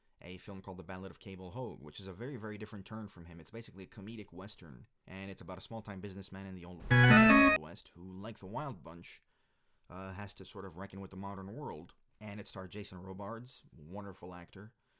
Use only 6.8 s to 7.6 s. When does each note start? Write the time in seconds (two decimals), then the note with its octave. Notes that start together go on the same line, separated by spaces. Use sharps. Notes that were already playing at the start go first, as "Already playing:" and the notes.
6.91 B2 G#5
7.03 F#5
7.10 A3 D#5
7.17 E5
7.29 C#4 D#5